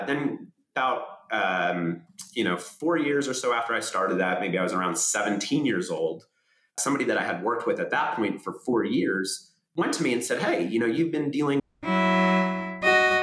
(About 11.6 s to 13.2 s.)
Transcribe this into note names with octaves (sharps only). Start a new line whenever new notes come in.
F#3 E4
F#4 D#5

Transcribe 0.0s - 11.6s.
then about um, you know, four years or so after I started that, maybe I was around 17 years old. Somebody that I had worked with at that point for four years went to me and said, Hey, you know, you've been dealing